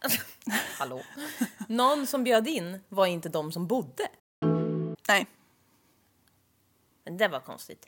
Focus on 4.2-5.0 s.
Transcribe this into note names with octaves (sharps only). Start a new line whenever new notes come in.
E3 A3 D4 F#4 A4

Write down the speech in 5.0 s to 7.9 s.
Nej, Men det var konstigt.